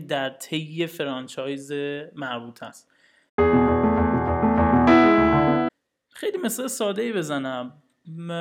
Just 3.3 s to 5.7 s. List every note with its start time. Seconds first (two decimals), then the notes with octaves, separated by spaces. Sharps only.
3.38 E2 G#4
3.53 B2
3.68 E2
3.83 A3
3.97 E2
4.13 B2
4.27 E2
4.43 A3
4.58 E2
4.73 B2
4.87 B3 E4
5.03 G#3
5.17 D2
5.33 D3
5.47 B3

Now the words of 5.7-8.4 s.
خیلی مثل ساده ای بزنم